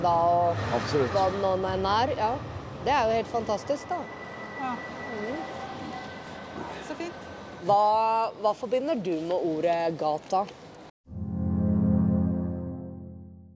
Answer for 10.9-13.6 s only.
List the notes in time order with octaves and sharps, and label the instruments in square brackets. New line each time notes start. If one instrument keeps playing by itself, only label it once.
[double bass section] F2 G#2 C3